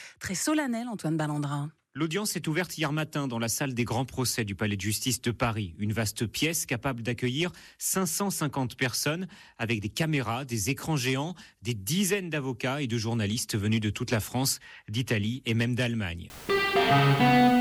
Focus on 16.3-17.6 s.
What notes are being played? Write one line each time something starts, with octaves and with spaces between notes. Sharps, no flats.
G4
A4 F5
C#3
B3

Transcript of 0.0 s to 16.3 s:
très solennelle, Antoine Ballandrin. L'audience est ouverte hier matin dans la salle des grands procès du Palais de justice de Paris. Une vaste pièce capable d'accueillir 550 personnes avec des caméras, des écrans géants, des dizaines d'avocats et de journalistes venus de toute la France, d'Italie et même d'Allemagne.